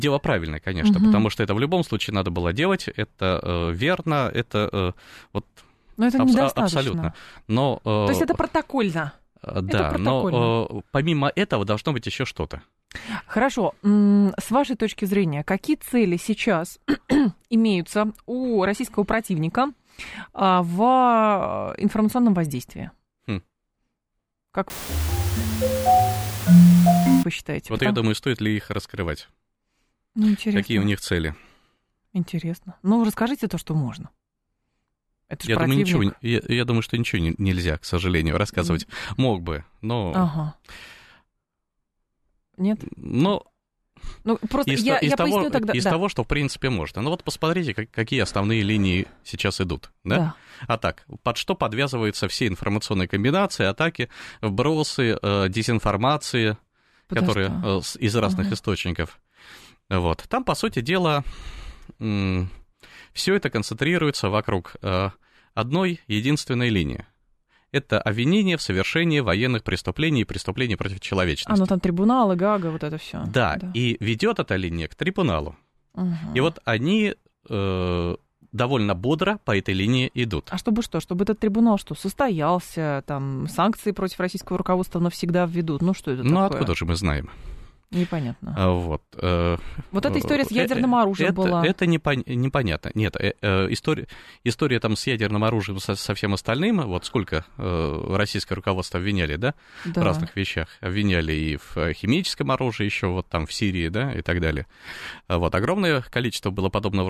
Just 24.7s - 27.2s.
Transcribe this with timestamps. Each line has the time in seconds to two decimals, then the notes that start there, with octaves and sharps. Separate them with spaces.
24.89 D#2
25.08 F#2
25.36 A3
25.61 C5
25.86 F#5
25.98 G#2
26.47 F3
26.86 F5
27.06 C4